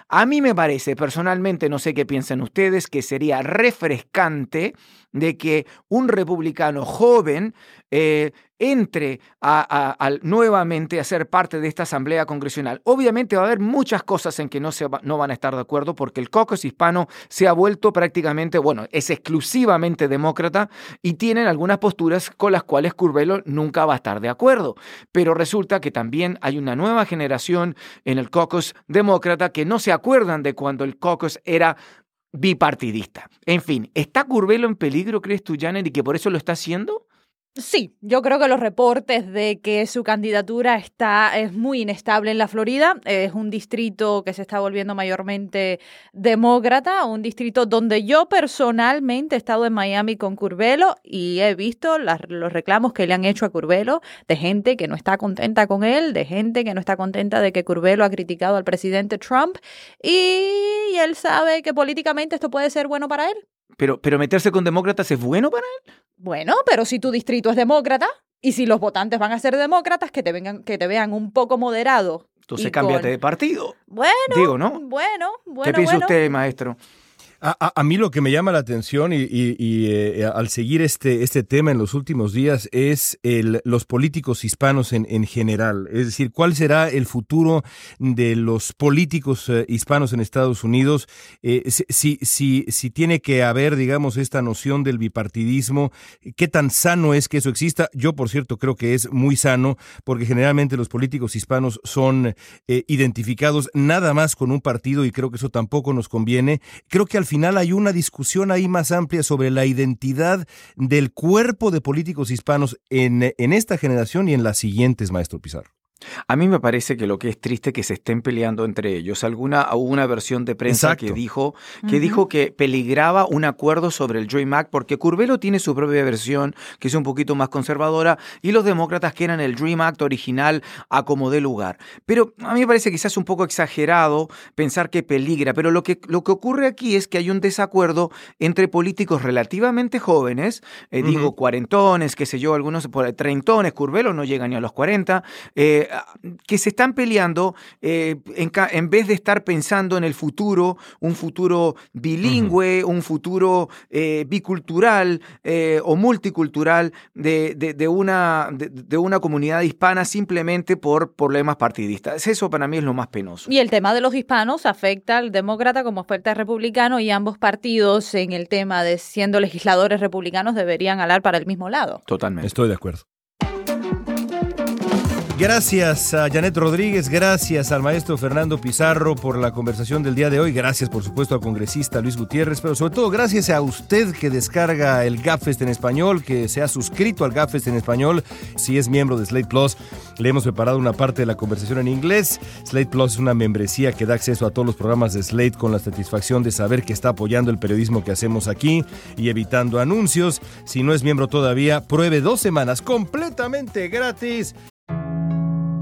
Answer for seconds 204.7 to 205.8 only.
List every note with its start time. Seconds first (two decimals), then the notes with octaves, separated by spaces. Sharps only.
204.88 E2 C#3 E3
205.30 C#5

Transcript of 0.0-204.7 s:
A mí me parece, personalmente, no sé qué piensan ustedes, que sería refrescante de que un republicano joven eh, entre nuevamente a ser parte de esta asamblea congresional. Obviamente va a haber muchas cosas en que no, se no van a estar de acuerdo porque el caucus hispano se ha vuelto prácticamente, bueno, es exclusivamente demócrata y tienen algunas posturas con las cuales Curvelo nunca va a estar de acuerdo. Pero resulta que también hay una nueva generación en el caucus demócrata que no se acuerdan de cuando el caucus era bipartidista. En fin, ¿está Curvelo en peligro, crees tú, Janet, y que por eso lo está haciendo? Sí, yo creo que los reportes de que su candidatura está es muy inestable en la Florida, es un distrito que se está volviendo mayormente demócrata, un distrito donde yo personalmente he estado en Miami con Curvelo y he visto los reclamos que le han hecho a Curvelo de gente que no está contenta con él, de gente que no está contenta de que Curvelo ha criticado al presidente Trump y él sabe que políticamente esto puede ser bueno para él. Pero, pero meterse con demócratas es bueno para él. Bueno, pero si tu distrito es demócrata y si los votantes van a ser demócratas, que te vengan, que te vean un poco moderado. Entonces cámbiate con- de partido. Bueno, Digo, ¿no? bueno, bueno. ¿Qué piensa bueno. usted, maestro? A, mí lo que me llama la atención y, y, eh, al seguir este, este tema en los últimos días es el, los políticos hispanos en, en general. Es decir, ¿cuál será el futuro de los políticos eh, hispanos en Estados Unidos? Eh, si, si, si, tiene que haber, digamos, esta noción del bipartidismo, ¿qué tan sano es que eso exista? Yo, por cierto, creo que es muy sano porque generalmente los políticos hispanos son eh, identificados nada más con un partido y creo que eso tampoco nos conviene. Creo que al final hay una discusión ahí más amplia sobre la identidad del cuerpo de políticos hispanos en, en esta generación y en las siguientes, maestro Pizarro. A mí me parece que lo que es triste es que se estén peleando entre ellos. Alguna hubo una versión de prensa Exacto. que dijo que dijo que peligraba un acuerdo sobre el Dream Act porque Curvelo tiene su propia versión que es un poquito más conservadora y los demócratas quieren el Dream Act original a como dé lugar. Pero a mí me parece quizás un poco exagerado pensar que peligra, pero lo que lo que ocurre aquí es que hay un desacuerdo entre políticos relativamente jóvenes, eh, digo cuarentones, qué sé yo, algunos por treintones, Curvelo no llega ni a los 40, eh, eh, que se están peleando eh, en, vez de estar pensando en el futuro, un futuro bilingüe, un futuro bicultural o multicultural de, una, de, una comunidad hispana simplemente por problemas partidistas. Eso para mí es lo más penoso. Y el tema de los hispanos afecta al demócrata como afecta al republicano y ambos partidos en el tema de siendo legisladores republicanos deberían hablar para el mismo lado. Totalmente. Estoy de acuerdo. Gracias a Janet Rodríguez, gracias al maestro Fernando Pizarro por la conversación del día de hoy, gracias por supuesto al congresista Luis Gutiérrez, pero sobre todo gracias a usted que descarga el GAFEST en español, que se ha suscrito al GAFEST en español, si es miembro de Slate Plus, le hemos preparado una parte de la conversación en inglés. Slate Plus es una membresía que da acceso a todos los programas de Slate con la satisfacción de saber que está apoyando el periodismo que hacemos aquí y evitando anuncios. Si no es miembro todavía, pruebe dos semanas completamente gratis